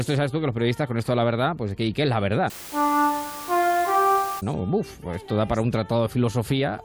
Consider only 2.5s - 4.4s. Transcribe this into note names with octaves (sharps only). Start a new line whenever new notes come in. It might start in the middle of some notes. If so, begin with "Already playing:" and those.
D4
F4
G4